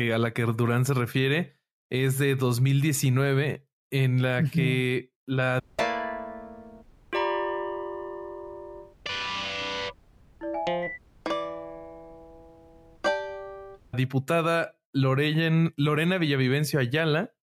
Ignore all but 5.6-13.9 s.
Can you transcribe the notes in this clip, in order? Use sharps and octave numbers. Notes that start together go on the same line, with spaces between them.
A3 A#3 E4 B4 D5 A5
F4 G4 D5 A#5 B5
B4 D5
E4 D5
E5 G#5
F3
B6
E3 D5
G4 D5 A5